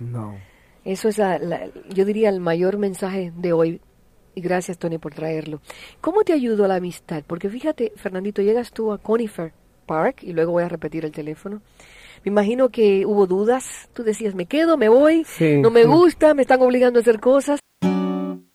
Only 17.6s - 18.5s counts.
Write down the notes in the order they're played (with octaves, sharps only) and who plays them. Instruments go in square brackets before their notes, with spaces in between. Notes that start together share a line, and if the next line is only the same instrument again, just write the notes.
[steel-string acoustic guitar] F#3 C#4 D4 F#4 D5